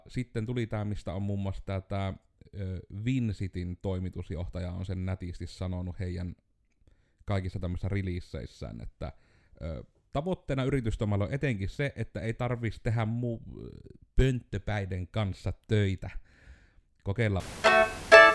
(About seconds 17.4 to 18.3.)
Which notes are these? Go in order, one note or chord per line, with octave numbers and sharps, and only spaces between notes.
A3 D4 F#4
E4 A4 D5 A5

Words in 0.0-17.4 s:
sitten tuli tämä, mistä on muun muassa tämä Vincitin toimitusjohtaja on sen nätisti sanonut heidän kaikissa tämmöisissä releaseissään, että ö, tavoitteena yritystomalla on etenkin se, että ei tarvitsisi tehdä muu pönttöpäiden kanssa töitä. Kokeilla